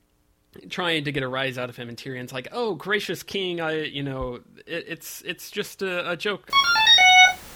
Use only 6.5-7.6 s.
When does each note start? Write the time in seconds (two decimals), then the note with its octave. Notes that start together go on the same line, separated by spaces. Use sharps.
6.53 C#6
6.64 F6
6.75 A5
6.87 A#6
6.98 F#5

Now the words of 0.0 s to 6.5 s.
trying to get a rise out of him, and Tyrion's like, "Oh, gracious king, I you know it, it's it's just a, a joke.